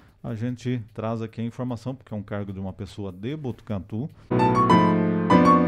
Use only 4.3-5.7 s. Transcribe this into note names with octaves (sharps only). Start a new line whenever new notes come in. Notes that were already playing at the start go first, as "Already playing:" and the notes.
Already playing: B1 A2 F#3 B3
A5
C#6
G#2 F3 A3 B5
F2 F3 B3 D4 B5
C#6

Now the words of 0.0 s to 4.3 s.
A gente traz aqui a informação, porque é um cargo de uma pessoa de Botucatu,